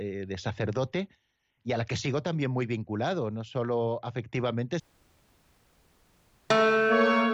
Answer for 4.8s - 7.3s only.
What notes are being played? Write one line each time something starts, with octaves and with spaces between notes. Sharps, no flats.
A3
A#3 C#5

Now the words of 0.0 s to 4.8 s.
eh, de sacerdote y a la que sigo también muy vinculado, no solo afectivamente,